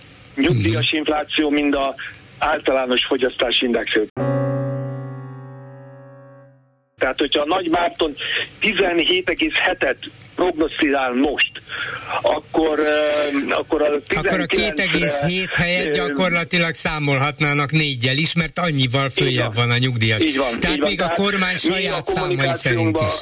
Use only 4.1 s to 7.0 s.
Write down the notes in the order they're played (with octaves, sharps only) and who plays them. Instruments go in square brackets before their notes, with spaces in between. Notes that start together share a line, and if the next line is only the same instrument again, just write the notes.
[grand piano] C3 B3 C#4